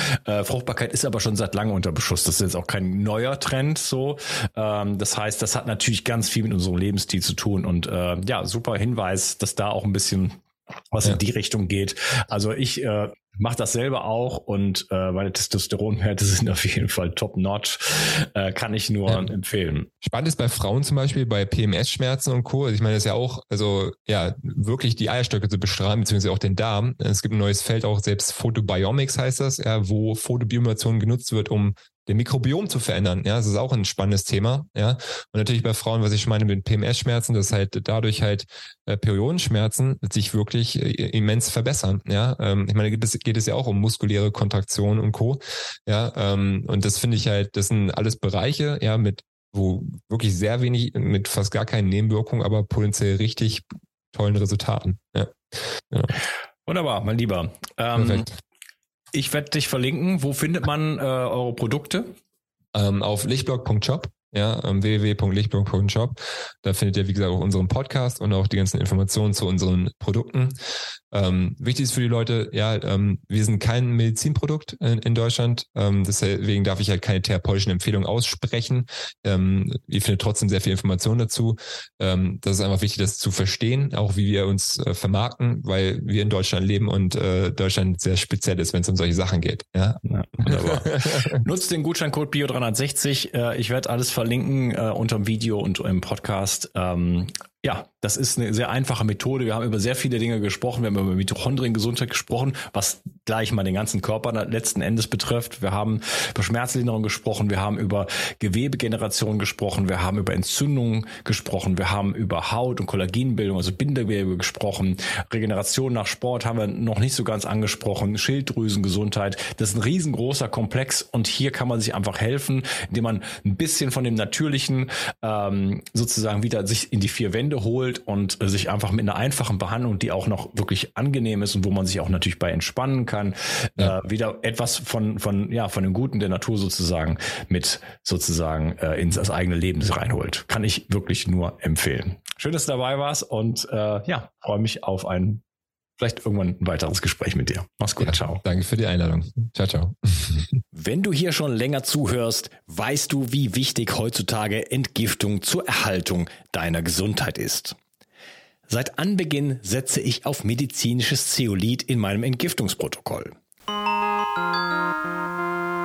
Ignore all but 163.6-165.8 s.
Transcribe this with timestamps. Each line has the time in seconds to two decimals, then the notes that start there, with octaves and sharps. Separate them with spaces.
163.68 G#3 C6
163.86 A#5
164.02 G#4 A#5
164.19 C6
164.36 F3 F6
164.53 D#6 G#6
164.71 D#4 F6
164.87 A#5
165.04 F3
165.38 F4